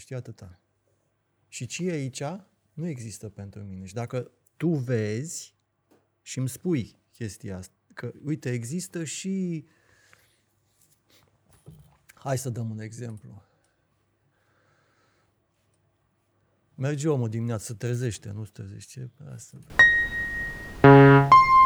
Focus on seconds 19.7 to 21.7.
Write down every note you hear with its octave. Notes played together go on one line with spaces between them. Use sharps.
A#6
C#3
C6